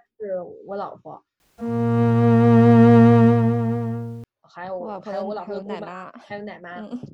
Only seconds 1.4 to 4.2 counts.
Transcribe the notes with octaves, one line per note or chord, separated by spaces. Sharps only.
A#2 A#3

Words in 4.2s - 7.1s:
还有还有我老婆的奶妈，还有奶妈。